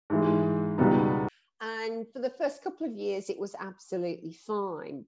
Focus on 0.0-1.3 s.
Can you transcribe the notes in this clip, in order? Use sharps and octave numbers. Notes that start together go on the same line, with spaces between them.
G#2 E3 G#3
C#2 B2 G3 B3 D#4